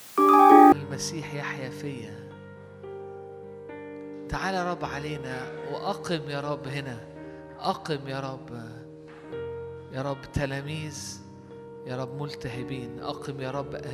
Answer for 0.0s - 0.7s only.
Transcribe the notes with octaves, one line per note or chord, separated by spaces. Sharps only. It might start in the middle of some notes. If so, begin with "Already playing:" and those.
D4 G4 D6
D#6
G#5
G5
D4 F4 G#4 G5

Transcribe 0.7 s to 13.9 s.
المسيح يحيا فيا. تعالى يا رب علينا وأقم يا رب هنا أقم يا رب. يا رب تلاميذ يا رب ملتهبين. أقم يا رب